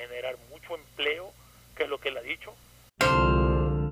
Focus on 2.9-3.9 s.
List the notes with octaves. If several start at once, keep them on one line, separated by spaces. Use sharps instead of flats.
C2 D3 F3 G#3 D4 C5 F5